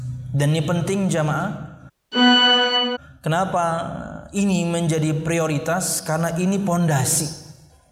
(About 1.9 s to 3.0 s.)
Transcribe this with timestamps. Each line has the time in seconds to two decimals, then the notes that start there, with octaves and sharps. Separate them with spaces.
2.15 B3 F#6